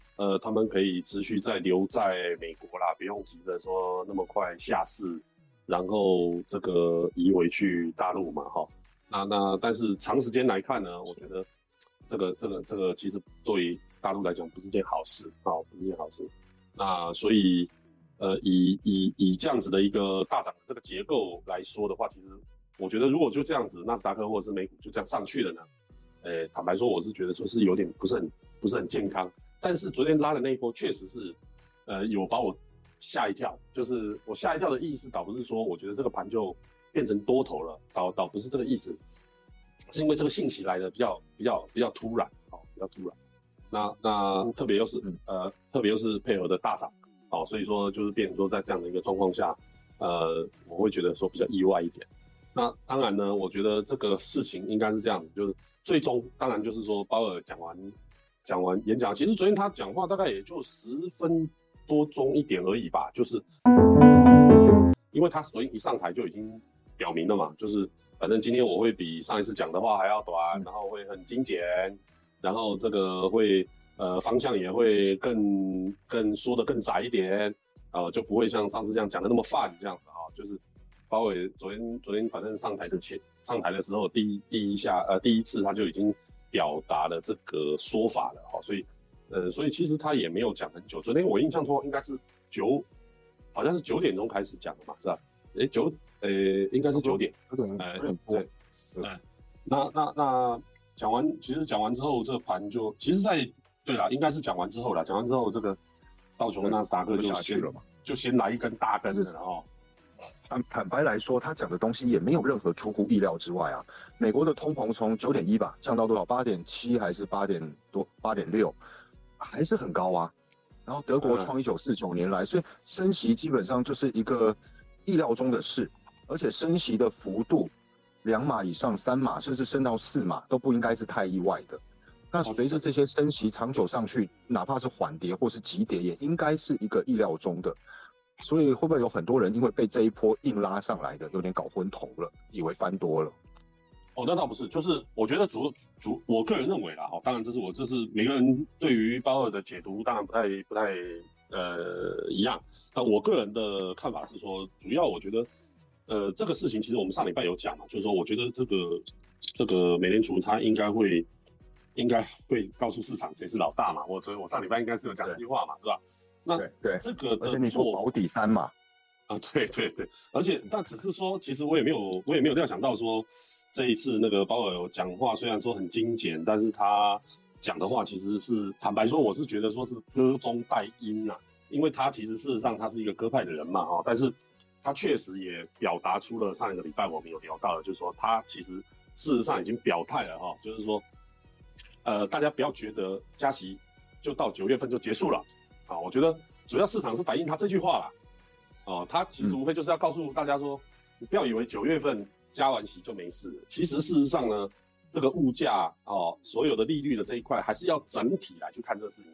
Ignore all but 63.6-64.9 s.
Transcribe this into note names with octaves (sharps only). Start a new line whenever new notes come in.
B3
F2 A3
D3
B3
F2
B3
D3
F2 A3
F2 G#3